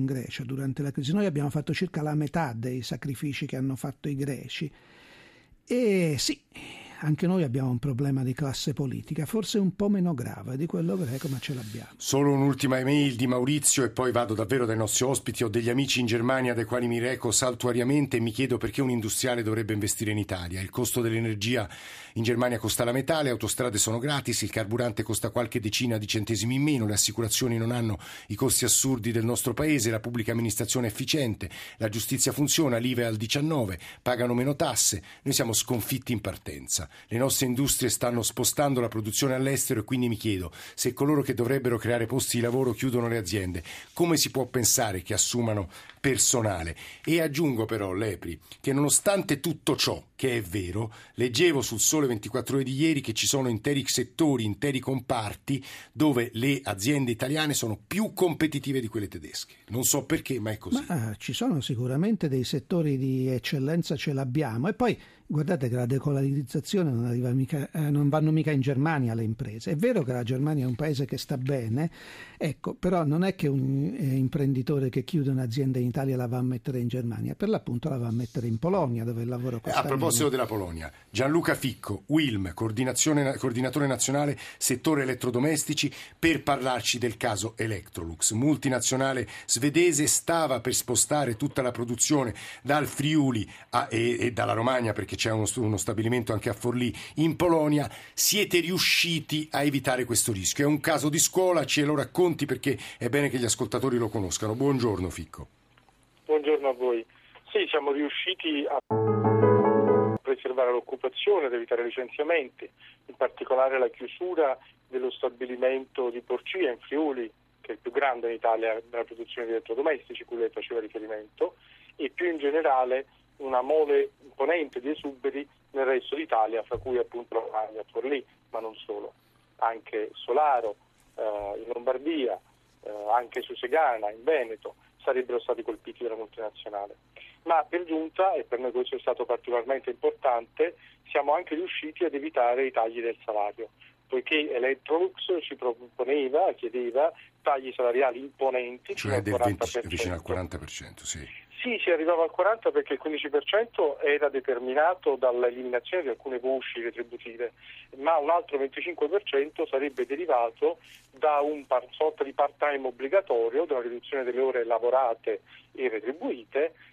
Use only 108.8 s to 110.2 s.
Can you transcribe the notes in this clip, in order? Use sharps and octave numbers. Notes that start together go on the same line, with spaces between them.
A2 A4
G#3 G#4
A2 A4
G#3 G#4 B4
A2
A4 C#5
G#3
G#4 B4
A2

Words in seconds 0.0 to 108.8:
Grecia durante la crisi. Noi abbiamo fatto circa la metà dei sacrifici che hanno fatto i greci. E sì, anche noi abbiamo un problema di classe politica, forse un po' meno grave di quello greco, ma ce l'abbiamo. Solo un'ultima email di Maurizio e poi vado davvero dai nostri ospiti. Ho degli amici in Germania dai quali mi reco saltuariamente e mi chiedo perché un industriale dovrebbe investire in Italia. Il costo dell'energia in Germania costa la metà, le autostrade sono gratis, il carburante costa qualche decina di centesimi in meno, le assicurazioni non hanno i costi assurdi del nostro paese, la pubblica amministrazione è efficiente, la giustizia funziona, l'IVA è al 19, pagano meno tasse, noi siamo sconfitti in partenza. Le nostre industrie stanno spostando la produzione all'estero e quindi mi chiedo se coloro che dovrebbero creare posti di lavoro chiudono le aziende, come si può pensare che assumano personale? E aggiungo però, Lepri, che nonostante tutto ciò, che è vero, leggevo sul Sole 24 ore di ieri che ci sono interi settori, interi comparti dove le aziende italiane sono più competitive di quelle tedesche. Non so perché, ma è così. Ma ci sono sicuramente dei settori di eccellenza, ce l'abbiamo. E poi guardate che la decolarizzazione non, mica, eh, non, vanno mica in Germania le imprese. È vero che la Germania è un paese che sta bene, ecco, però non è che un eh, imprenditore che chiude un'azienda in Italia la va a mettere in Germania, per l'appunto la va a mettere in Polonia dove il lavoro costa A proposito meno. della Polonia, Gianluca Ficco, Wilm, coordinatore nazionale settore elettrodomestici, per parlarci del caso Electrolux, multinazionale svedese, stava per spostare tutta la produzione dal Friuli a, e, e dalla Romagna perché perché c'è uno, uno, stabilimento anche a Forlì in Polonia, siete riusciti a evitare questo rischio? È un caso di scuola, ce lo racconti perché è bene che gli ascoltatori lo conoscano. Buongiorno Ficco. Buongiorno a voi. Sì, siamo riusciti a